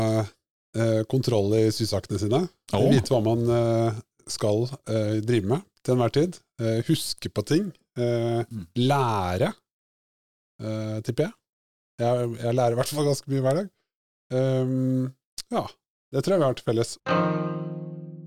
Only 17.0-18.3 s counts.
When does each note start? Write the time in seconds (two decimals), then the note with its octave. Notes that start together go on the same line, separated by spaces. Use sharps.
17.06 D#3 F3 C4